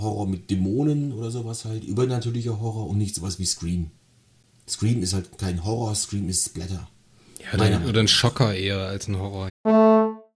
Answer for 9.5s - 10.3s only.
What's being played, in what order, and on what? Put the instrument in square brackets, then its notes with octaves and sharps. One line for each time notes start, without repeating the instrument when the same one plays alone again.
[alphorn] A3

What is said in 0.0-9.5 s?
Horror mit Dämonen oder sowas halt, übernatürlicher Horror und nicht sowas wie Scream. Scream ist halt kein Horror, Scream ist Splatter. Ja, dann, oder ein Schocker eher als ein Horror.